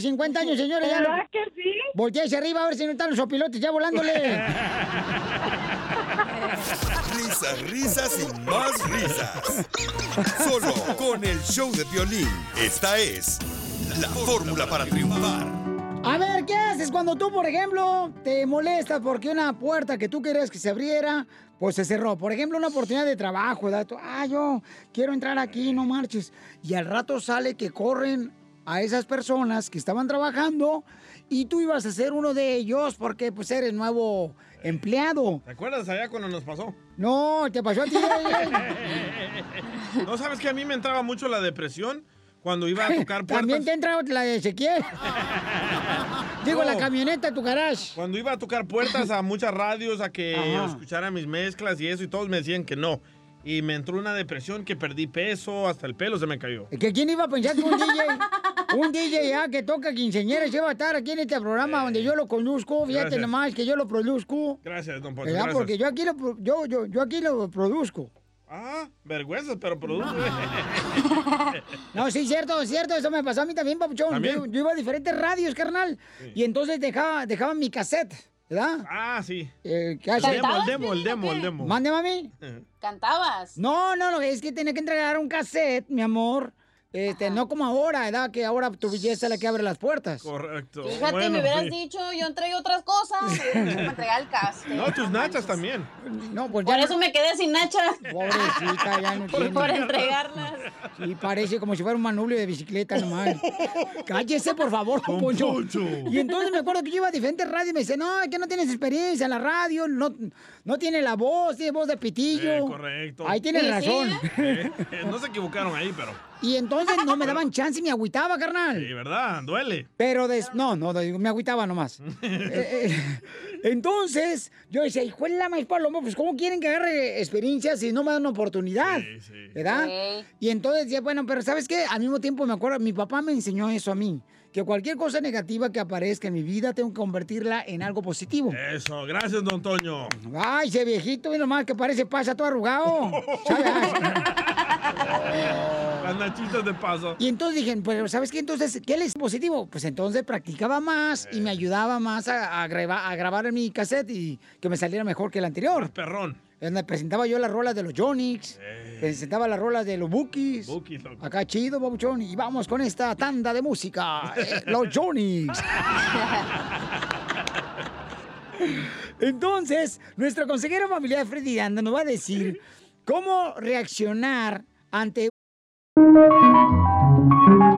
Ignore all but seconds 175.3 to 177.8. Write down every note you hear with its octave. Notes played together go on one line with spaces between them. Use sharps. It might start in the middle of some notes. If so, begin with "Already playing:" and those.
D#4
D#5
C#6
B3
B5
F2
G5
C#3
C#4
C#6
G3
G#5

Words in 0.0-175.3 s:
50 años, señora. Ya ¿Verdad que sí? Voltea arriba a ver si no están los opilotes ya volándole. Risas, risas y más risas. Solo con el show de violín. Esta es la fórmula para triunfar. A ver, ¿qué haces cuando tú, por ejemplo, te molestas porque una puerta que tú querías que se abriera, pues se cerró? Por ejemplo, una oportunidad de trabajo, ¿verdad? Tú, ah, yo quiero entrar aquí, no marches. Y al rato sale que corren a esas personas que estaban trabajando y tú ibas a ser uno de ellos porque pues eres nuevo empleado. ¿Te acuerdas allá cuando nos pasó? No, te pasó a ti. ¿No sabes que a mí me entraba mucho la depresión cuando iba a tocar puertas? También te entra la de Ezequiel. Digo, la camioneta, tu garage. Cuando iba a tocar puertas a muchas radios a que Ajá. escucharan mis mezclas y eso, y todos me decían que no. Y me entró una depresión que perdí peso, hasta el pelo se me cayó. ¿Que quién iba a pensar que un DJ, un DJ ya que toca quinceañeras iba a estar aquí en este programa donde yo lo conduzco? Fíjate Gracias. nomás que yo lo produzco. Gracias, don Poncho. gracias. Porque yo aquí lo, yo, yo, yo aquí lo produzco. Ah, vergüenzas, pero produce. No, sí, cierto, cierto, eso me pasó a mí también, papuchón. ¿También? Yo, yo iba a diferentes radios, carnal, y entonces dejaba, dejaba mi cassette, ¿verdad? Ah, sí. Eh, ¿qué El hace? demo, el demo, el demo, el demo. Mande, mami. ¿Cantabas? No, no, no, es que tenía que entregar un cassette, mi amor, Este, no como ahora, ¿verdad? Que ahora tu belleza es la que abre las puertas. Correcto. Fíjate, me hubieras dicho, yo entregué otras cosas. me entregué al cast. No, tus nachas también. No, pues Por ya eso no- me quedé sin nachas. Pobrecita, ya no Por, tiene. por entregarlas. Sí, parece como si fuera un manubrio de bicicleta nomás. Cállese, por favor, don Poncho. Y entonces me acuerdo que yo iba a diferentes radios y me dice, no, es que no tienes experiencia en la radio, no, no tiene la voz, tiene voz de pitillo. Eh, correcto. Ahí tienes razón. Eh, eh, no se equivocaron ahí, pero. Y entonces no me daban chance y me agüitaba, carnal. Sí, ¿verdad? Duele. Pero des- no, no, me agüitaba nomás. Eh, eh, entonces, yo decía, hijo de la maíz paloma, pues ¿cómo quieren que agarre experiencia si no me dan oportunidad? ¿Verdad? Sí. Y entonces decía, bueno, pero ¿sabes qué? Al mismo tiempo me acuerdo, mi papá me enseñó eso a mí, que cualquier cosa negativa que aparezca en mi vida tengo que convertirla en algo positivo. Eso, gracias, don Toño. Ay, ese viejito, mira nomás que parece pasa todo arrugado. Las nachitas de paso. Y entonces dije, pues, ¿sabes qué? Entonces, ¿qué les positivo? Pues entonces practicaba más y me ayudaba más a, a a grabar en mi cassette y que me saliera mejor que el anterior. Perrón. Presentaba yo las rolas de los Jonix, presentaba las rolas de los Bookies. Acá chido, babuchón. Y vamos con esta tanda de música. eh, los Jonix. Entonces, nuestro consejero familiar Freddy Anda nos va a decir cómo reaccionar ante